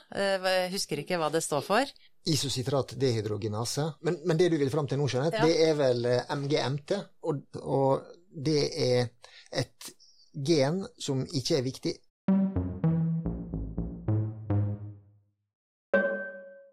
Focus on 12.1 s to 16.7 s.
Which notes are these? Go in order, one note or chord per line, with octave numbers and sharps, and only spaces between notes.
G3
F#2
E3
A#1
A1
A#1
A2
G#2
C#5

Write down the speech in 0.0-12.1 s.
Jeg husker ikke hva det står for. Isocitrat dehydrogenase. Men, men det du vil fram til nå, Jeanette, Ja. det er vel MGMT. Og, og det er et gen som ikke er viktig